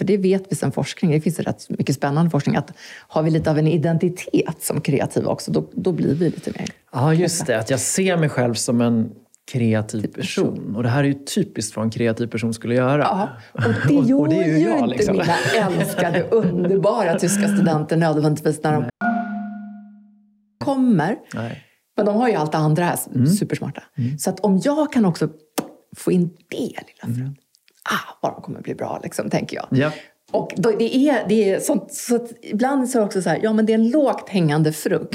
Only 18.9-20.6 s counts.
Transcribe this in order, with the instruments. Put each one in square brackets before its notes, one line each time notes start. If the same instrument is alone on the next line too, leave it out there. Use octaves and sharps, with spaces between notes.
[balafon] G#3 A#3